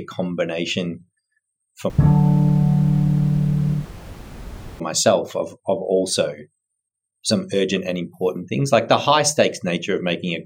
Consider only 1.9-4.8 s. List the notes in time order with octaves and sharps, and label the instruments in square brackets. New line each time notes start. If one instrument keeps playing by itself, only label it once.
[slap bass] D3 F#3 D4